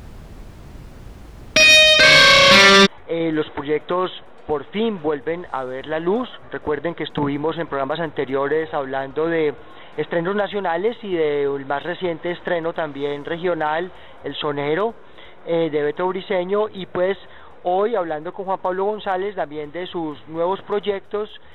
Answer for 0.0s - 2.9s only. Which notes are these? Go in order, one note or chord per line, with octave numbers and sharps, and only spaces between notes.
D#5
C5 C#5
G3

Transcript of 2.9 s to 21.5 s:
eh, los proyectos por fin vuelven a ver la luz. Recuerden que estuvimos en programas anteriores hablando de estrenos nacionales y de un más reciente estreno también regional, El Sonero, eh, de Beto Briseño, y pues hoy hablando con Juan Pablo González también de sus nuevos proyectos